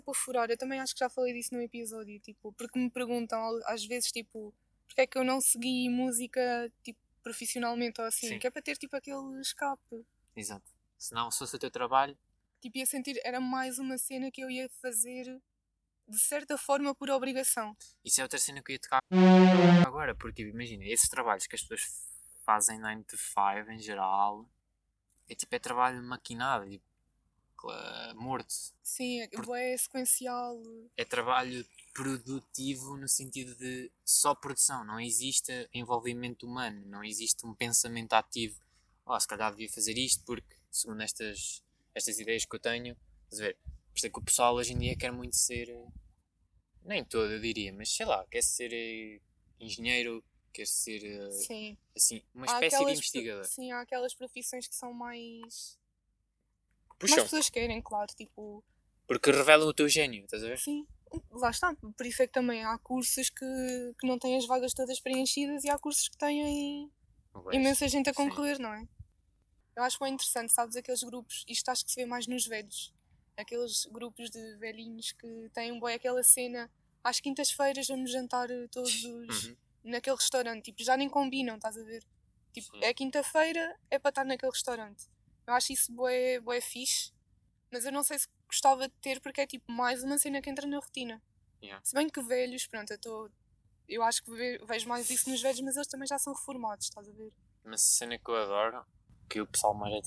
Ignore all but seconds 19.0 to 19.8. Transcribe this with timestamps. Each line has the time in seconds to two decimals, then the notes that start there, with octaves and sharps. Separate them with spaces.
19.10 F#3
19.49 F3